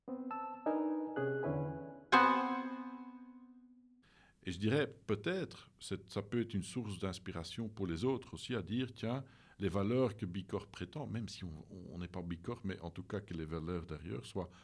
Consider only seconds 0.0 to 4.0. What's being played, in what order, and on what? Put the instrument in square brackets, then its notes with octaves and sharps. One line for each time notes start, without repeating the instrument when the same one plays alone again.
[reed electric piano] B3 C4
A5 E6
D4 D#4 A#4 B4 G#5
C3 C#4 G#4 F#6
E2 D3 C#4 E4 B4 G#5
[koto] B3 C4 C5 F#5 G#5